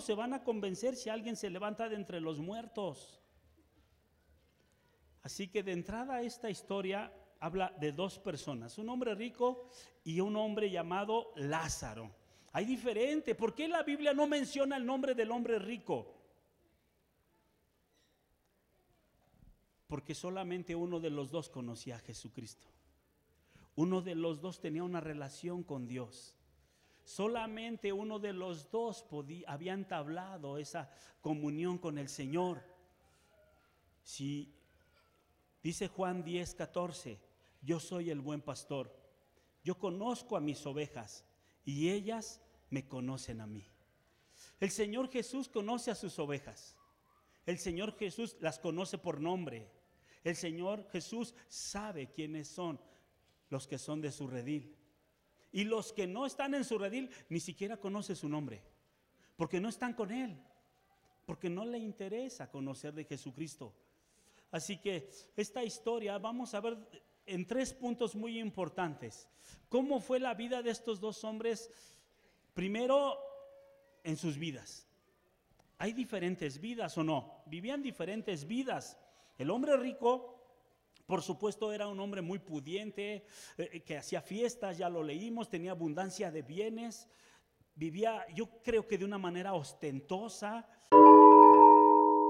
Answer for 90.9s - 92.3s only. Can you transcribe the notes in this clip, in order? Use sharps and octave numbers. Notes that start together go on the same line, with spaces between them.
D#4 G#4 B4 D5 B5
A5
B5
A#5
A5
A#5